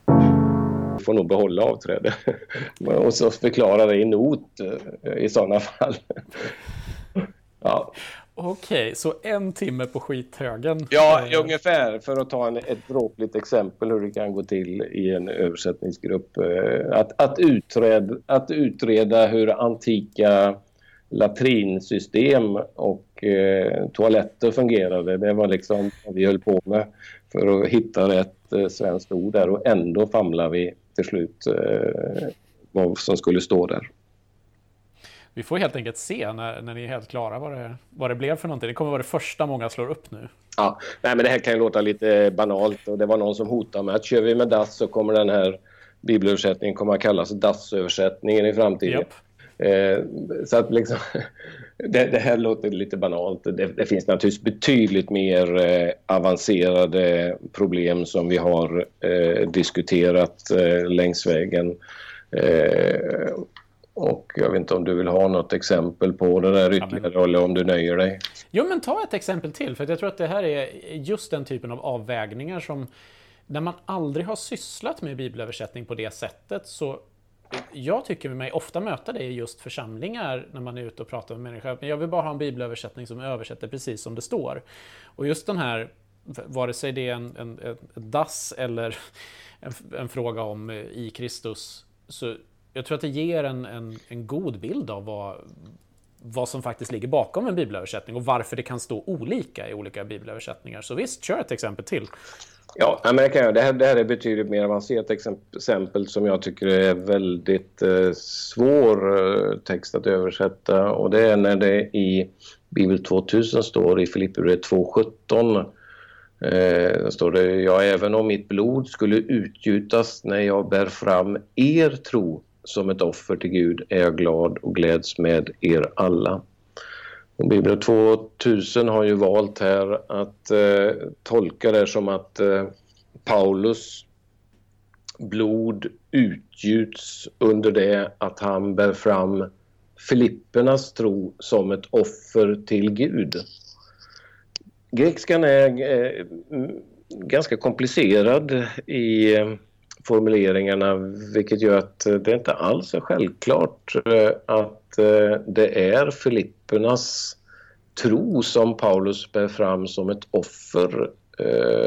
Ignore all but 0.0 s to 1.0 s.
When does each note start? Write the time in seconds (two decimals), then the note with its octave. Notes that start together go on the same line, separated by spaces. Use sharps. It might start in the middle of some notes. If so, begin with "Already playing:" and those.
0.08 F#2 C#3 E3 A3